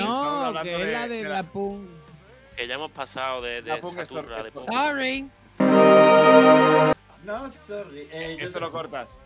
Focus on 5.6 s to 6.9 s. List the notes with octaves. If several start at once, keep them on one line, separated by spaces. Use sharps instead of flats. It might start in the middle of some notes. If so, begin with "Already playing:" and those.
Already playing: D#3 G3 C4
A#4 D#5
D#3 C4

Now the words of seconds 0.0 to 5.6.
No, que es la de la. Que ya hemos pasado de, de La ponga esa turra de esto- Sorry.